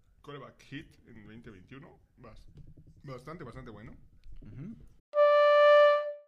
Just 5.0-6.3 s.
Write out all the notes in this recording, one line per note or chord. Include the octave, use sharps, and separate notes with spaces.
D5